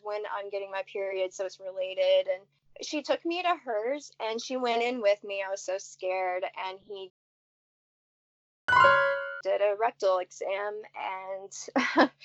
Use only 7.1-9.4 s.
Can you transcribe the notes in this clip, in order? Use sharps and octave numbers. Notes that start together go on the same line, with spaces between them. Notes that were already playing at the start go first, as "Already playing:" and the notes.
C#5 B5 C6 F6 F#6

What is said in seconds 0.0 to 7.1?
when I'm getting my period, so it's related. And she took me to hers and she went in with me. I was so scared. And he